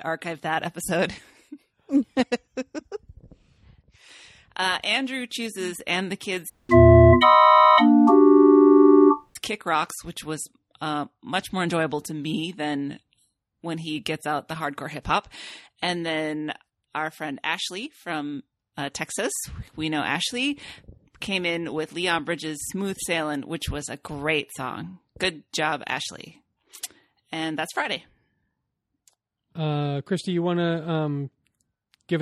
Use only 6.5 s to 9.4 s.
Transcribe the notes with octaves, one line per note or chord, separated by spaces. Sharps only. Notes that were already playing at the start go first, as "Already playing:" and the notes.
E2 A#2 F4 E5
D#5 F#5 B5 C6 D#6 E6
A#3 D4
D4 F#4 G4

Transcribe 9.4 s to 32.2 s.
kick rocks, which was uh, much more enjoyable to me than when he gets out the hardcore hip hop. And then our friend Ashley from uh, Texas, we know Ashley, came in with Leon Bridges' Smooth Sailing, which was a great song. Good job, Ashley. And that's Friday. Uh, Christy, you want to um, give